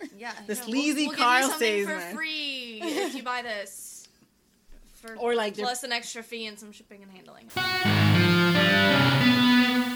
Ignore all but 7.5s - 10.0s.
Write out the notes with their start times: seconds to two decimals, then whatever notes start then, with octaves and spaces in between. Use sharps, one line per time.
7.57 F#4
7.85 G#2 D#3
8.14 F3
8.55 G3 D4
8.91 C3 C#4
9.21 B3